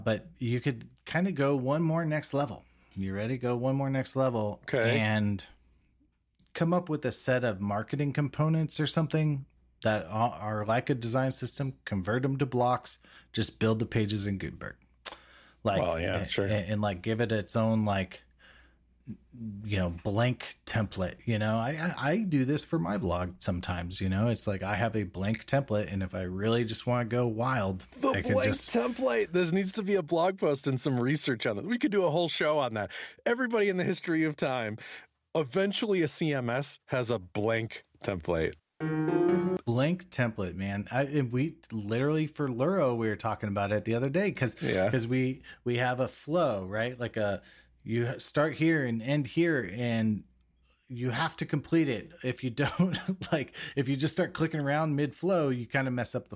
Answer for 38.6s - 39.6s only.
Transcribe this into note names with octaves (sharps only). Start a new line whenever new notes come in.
D#3
F3
F#3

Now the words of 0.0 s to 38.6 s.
But you could kind of go one more next level. You ready? Go one more next level, Okay. and come up with a set of marketing components or something that are like a design system. Convert them to blocks. Just build the pages in Gutenberg. Like, Well, yeah, and- sure. and, and like give it its own like you know blank template you know I, I i do this for my blog sometimes you know it's like i have a blank template and if i really just want to go wild The i can blank just template. There needs to be a blog post and some research on that. We could do a whole show on that. Everybody in the history of time, eventually a CMS has a blank template.